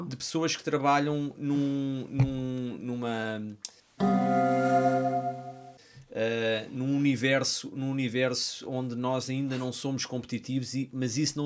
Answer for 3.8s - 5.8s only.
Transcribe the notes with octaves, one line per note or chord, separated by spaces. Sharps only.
C3 G3 B3 F5